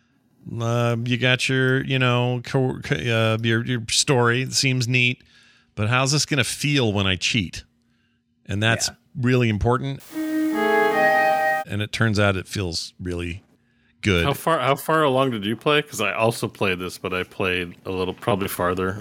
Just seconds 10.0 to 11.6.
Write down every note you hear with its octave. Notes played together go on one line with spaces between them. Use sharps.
D#4
A3 G#4
D#5 G5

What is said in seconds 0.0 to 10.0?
Uh, you got your, you know, co- uh, your your story it seems neat, but how's this going to feel when I cheat? And that's Yeah. really important.